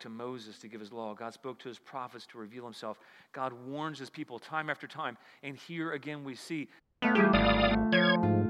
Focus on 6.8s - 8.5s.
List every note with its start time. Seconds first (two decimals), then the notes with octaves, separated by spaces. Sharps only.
7.02 A2 A3 B3 F5
7.15 E3 G3 F4 G4 G#4
7.33 G#1 G2 D3 D5 F5 D#6
7.70 A3
7.93 F3 C#5 G#6
8.23 G#2 F4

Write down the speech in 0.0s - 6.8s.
to Moses to give his law. God spoke to his prophets to reveal himself. God warns his people time after time. And here again we see